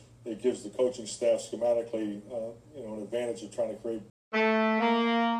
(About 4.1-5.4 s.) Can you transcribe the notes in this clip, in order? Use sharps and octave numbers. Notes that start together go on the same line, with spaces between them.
A3
A#3